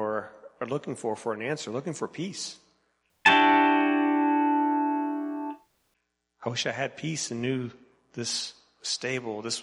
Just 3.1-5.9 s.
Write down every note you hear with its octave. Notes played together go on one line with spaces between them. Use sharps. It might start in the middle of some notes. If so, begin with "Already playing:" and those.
D4 E4 F#4 G4 A5